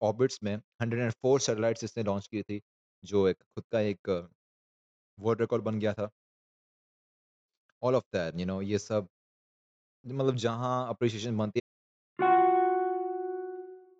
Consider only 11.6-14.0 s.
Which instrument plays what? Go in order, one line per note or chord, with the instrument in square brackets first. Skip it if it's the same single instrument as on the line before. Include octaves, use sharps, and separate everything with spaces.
[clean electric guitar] F4 F#4 F#5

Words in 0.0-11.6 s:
ऑर्बिट्स में 104 सैटेलाइट्स इसने लॉन्च की थी, जो एक खुद का एक वर्ल्ड रिकॉर्ड बन गया था। All of that you know ये सब मतलब जहाँ एप्रिसिएशन बनती